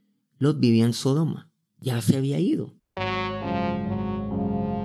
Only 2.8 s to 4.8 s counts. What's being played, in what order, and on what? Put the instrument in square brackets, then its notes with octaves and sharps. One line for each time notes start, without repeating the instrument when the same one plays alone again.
[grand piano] G#1 [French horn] F#3
[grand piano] F#2 C#3 G#3 [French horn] F3
[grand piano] G#1 [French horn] F#3
[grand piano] F#2 C#3 G#3 [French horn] F3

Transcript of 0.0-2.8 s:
Lot vivía en Sodoma, ya se había ido,